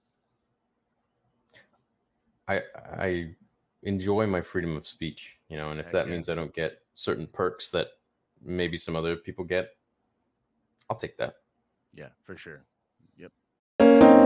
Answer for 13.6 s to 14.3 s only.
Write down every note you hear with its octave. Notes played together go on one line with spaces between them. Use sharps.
A#3 C#4
C4 D#4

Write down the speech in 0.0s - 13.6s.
I I enjoy my freedom of speech, you know, and if that yeah. means I don't get certain perks that maybe some other people get, I'll take that. Yeah, for sure. Yep,